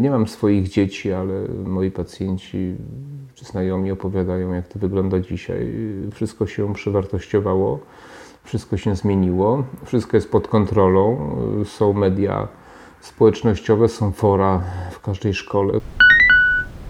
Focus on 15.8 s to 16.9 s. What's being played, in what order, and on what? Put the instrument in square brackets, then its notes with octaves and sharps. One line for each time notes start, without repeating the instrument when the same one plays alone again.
[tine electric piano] F#6
A#6
B6
F#6